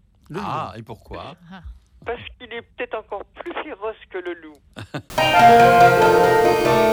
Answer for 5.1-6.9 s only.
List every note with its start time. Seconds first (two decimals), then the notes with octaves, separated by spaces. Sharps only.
5.18 D#4 G5 A#5
5.33 F5 A5
5.39 A#3
5.49 A#4
5.59 F3
5.65 C5
5.81 F3 A#4
5.97 D#4 A4
6.13 A#4
6.24 A#3 A4
6.44 D#4 F4
6.65 A3 A#4 D5